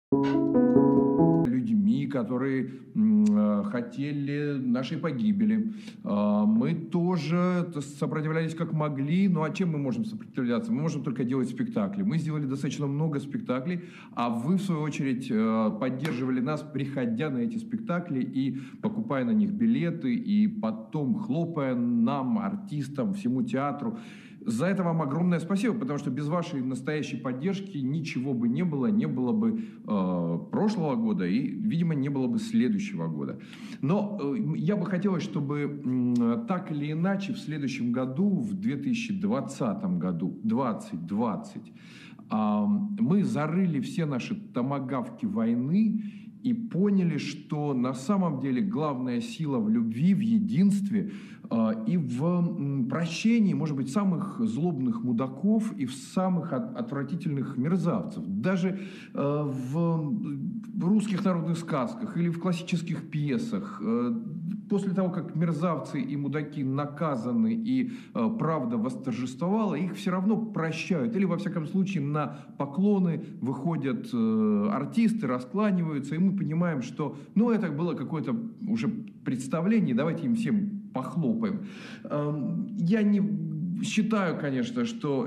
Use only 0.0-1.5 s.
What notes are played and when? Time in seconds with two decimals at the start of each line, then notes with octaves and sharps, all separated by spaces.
0.12 C#3
0.33 E4
0.54 B3
0.76 C#3
0.97 C#3
1.18 E3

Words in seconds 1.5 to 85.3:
людьми, которые э, хотели нашей погибели. А, мы тоже сопротивлялись как могли, ну а чем мы можем сопротивляться? Мы можем только делать спектакли. Мы сделали достаточно много спектаклей, а вы, в свою очередь, э, поддерживали нас, приходя на эти спектакли и покупая на них билеты, и потом хлопая нам, артистам, всему театру за это вам огромное спасибо, потому что без вашей настоящей поддержки ничего бы не было, не было бы э, прошлого года и, видимо, не было бы следующего года. Но э, я бы хотел, чтобы э, так или иначе в следующем году, в 2020 году, 2020, э, мы зарыли все наши томогавки войны и поняли, что на самом деле главная сила в любви, в единстве э, и в прощении, может быть, самых злобных мудаков и в самых от, отвратительных мерзавцев. Даже э, в русских народных сказках или в классических пьесах, э, после того, как мерзавцы и мудаки наказаны и э, правда восторжествовала, их все равно прощают. Или, во всяком случае, на поклоны выходят э, артисты, раскланиваются, и мы понимаем, что, ну, это было какое-то уже представление, давайте им всем похлопаем. Эм, я не считаю, конечно, что